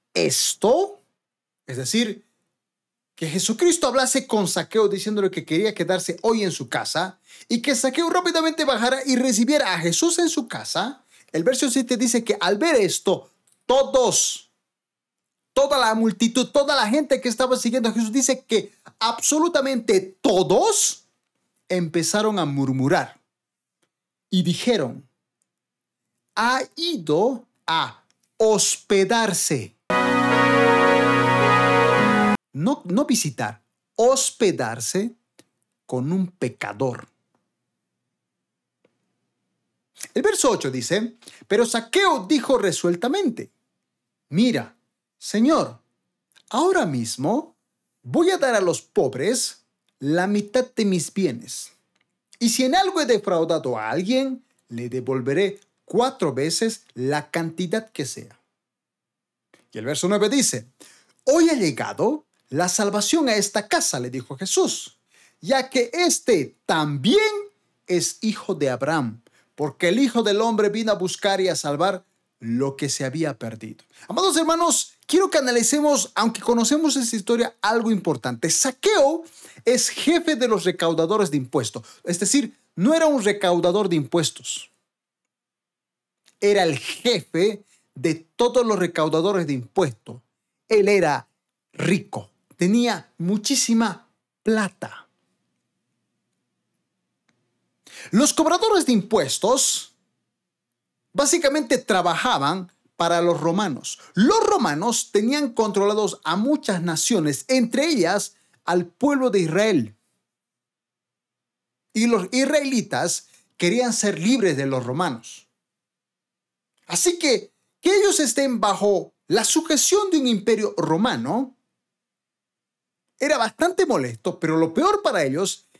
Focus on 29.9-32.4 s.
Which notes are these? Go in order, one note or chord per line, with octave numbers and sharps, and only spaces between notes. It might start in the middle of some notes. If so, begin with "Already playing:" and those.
Already playing: B2 F#3 C#4 B4 D#5
A#4 C#5
A#4 C#5
G#4 B4
G#2 D#3 G#3 B3 G#4 B4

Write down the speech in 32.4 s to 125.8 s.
no, no visitar, hospedarse con un pecador. El verso 8 dice, pero Saqueo dijo resueltamente, mira, Señor, ahora mismo voy a dar a los pobres la mitad de mis bienes. Y si en algo he defraudado a alguien, le devolveré cuatro veces la cantidad que sea. Y el verso 9 dice, hoy ha llegado la salvación a esta casa, le dijo Jesús, ya que éste también es hijo de Abraham, porque el Hijo del Hombre vino a buscar y a salvar lo que se había perdido. Amados hermanos, quiero que analicemos, aunque conocemos esta historia, algo importante. Saqueo es jefe de los recaudadores de impuestos. Es decir, no era un recaudador de impuestos. Era el jefe de todos los recaudadores de impuestos. Él era rico, tenía muchísima plata. Los cobradores de impuestos básicamente trabajaban para los romanos. Los romanos tenían controlados a muchas naciones, entre ellas al pueblo de Israel. Y los israelitas querían ser libres de los romanos. Así que que ellos estén bajo la sujeción de un imperio romano era bastante molesto, pero lo peor para ellos